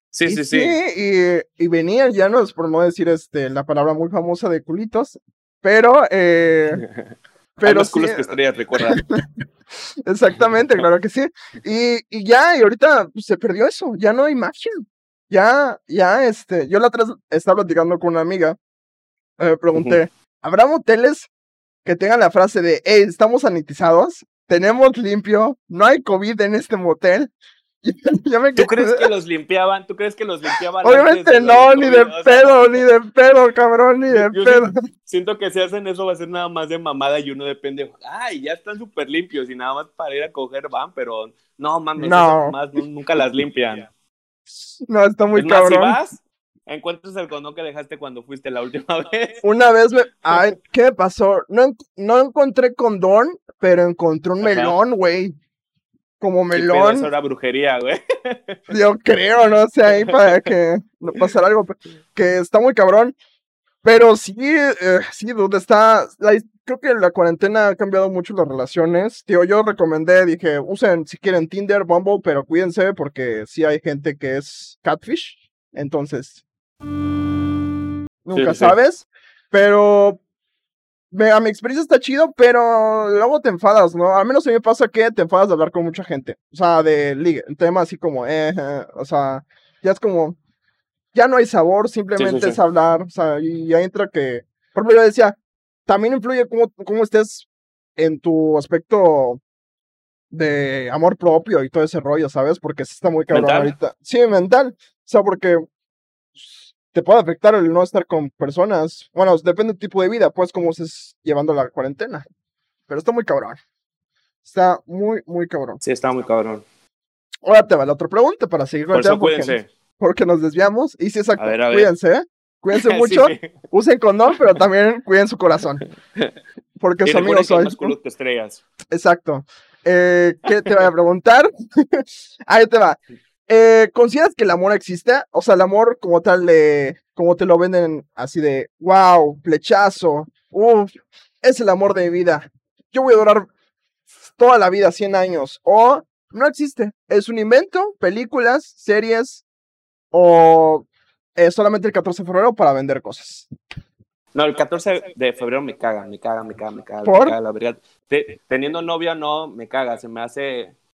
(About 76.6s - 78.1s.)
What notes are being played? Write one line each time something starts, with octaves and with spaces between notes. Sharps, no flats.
F#1 D4